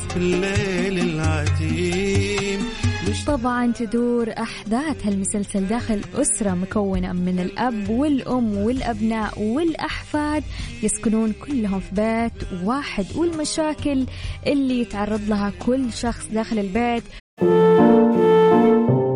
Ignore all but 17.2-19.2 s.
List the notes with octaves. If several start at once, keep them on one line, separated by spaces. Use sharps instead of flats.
F3 A4
A#3 D4 F4
F3 A4
A#3 D4 F4
C3